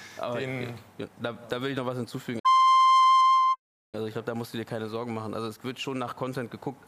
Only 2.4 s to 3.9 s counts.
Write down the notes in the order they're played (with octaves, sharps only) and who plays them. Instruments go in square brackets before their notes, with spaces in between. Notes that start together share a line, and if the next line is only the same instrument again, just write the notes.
[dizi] C6